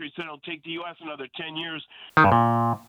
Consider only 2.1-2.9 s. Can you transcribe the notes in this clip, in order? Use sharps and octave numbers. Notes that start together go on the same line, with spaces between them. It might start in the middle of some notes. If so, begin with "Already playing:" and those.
D#3
G2
A#2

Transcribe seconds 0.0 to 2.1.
He said it'll take the U.S. another 10 years